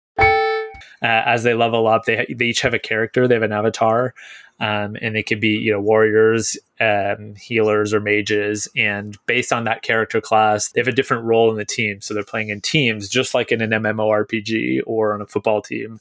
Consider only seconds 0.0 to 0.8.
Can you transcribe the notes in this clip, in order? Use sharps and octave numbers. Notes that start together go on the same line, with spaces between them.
A4 G5 C#7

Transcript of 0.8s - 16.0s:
as they level up, they, they each have a character, they have an avatar, um, and they could be, you know, warriors, um, healers, or mages. And based on that character class, they have a different role in the team. So they're playing in teams, just like in an MMORPG or on a football team.